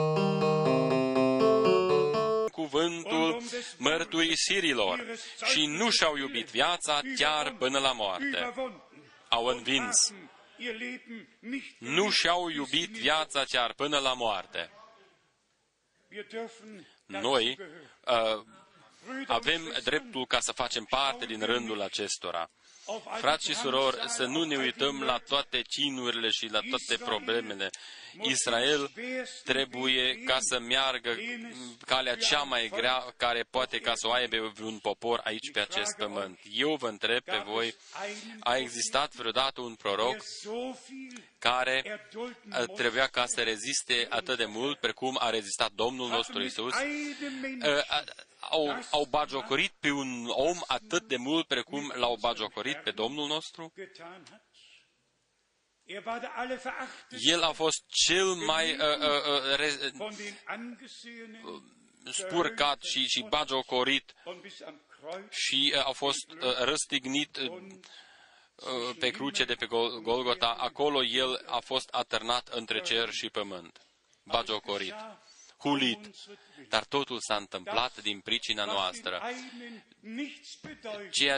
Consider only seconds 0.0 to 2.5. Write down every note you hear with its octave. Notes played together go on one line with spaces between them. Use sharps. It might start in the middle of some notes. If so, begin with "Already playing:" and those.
Already playing: D#3
G3
D#3
C3
C3
C3
A3
F#3
D3
A3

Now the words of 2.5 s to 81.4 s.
cuvântul mărturisirilor și nu și-au iubit viața chiar până la moarte. Au învins. Nu și-au iubit viața chiar până la moarte noi uh, avem dreptul ca să facem parte din rândul acestora. Frați și surori, să nu ne uităm la toate cinurile și la toate problemele. Israel trebuie ca să meargă calea cea mai grea care poate ca să o aibă un popor aici pe acest pământ. Eu vă întreb pe voi, a existat vreodată un proroc care trebuia ca să reziste atât de mult precum a rezistat Domnul nostru Isus? Au, au bagiocorit pe un om atât de mult precum l-au bagiocorit pe Domnul nostru? El a fost cel mai uh, uh, uh, re, uh, spurcat și, și bagiocorit și uh, a fost uh, răstignit uh, uh, pe cruce de pe Golgota. Acolo el a fost atârnat între cer și pământ, bagiocorit hulit, dar totul s-a întâmplat din pricina noastră. Ceea